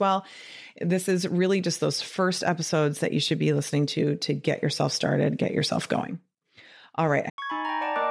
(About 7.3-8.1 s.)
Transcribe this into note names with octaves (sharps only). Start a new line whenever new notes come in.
C#6 G#6
D#4 G#5 B5
G5 A#5
D5 F#5 G5 A5
A#3 A#4 D#5 D6 F#6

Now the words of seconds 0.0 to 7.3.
well. This is really just those first episodes that you should be listening to to get yourself started, get yourself going. All right. I